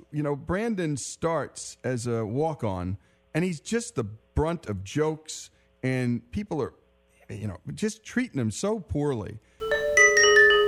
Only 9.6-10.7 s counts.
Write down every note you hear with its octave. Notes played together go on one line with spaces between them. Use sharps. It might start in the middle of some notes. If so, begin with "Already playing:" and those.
Already playing: A4
D5
G#4 B6
A#6
G#4
A6
G#4